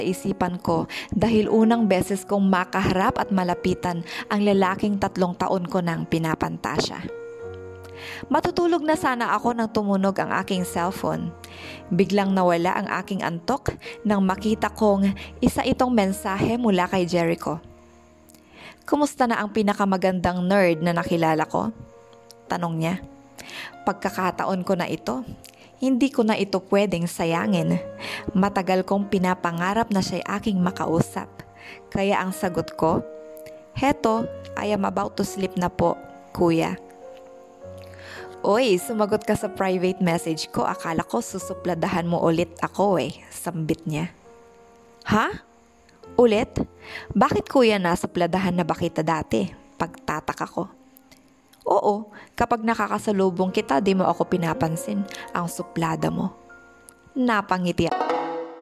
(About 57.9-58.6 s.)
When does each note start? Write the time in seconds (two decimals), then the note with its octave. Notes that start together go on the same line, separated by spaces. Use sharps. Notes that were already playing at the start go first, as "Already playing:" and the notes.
57.91 F#4
58.00 D#4
58.09 E3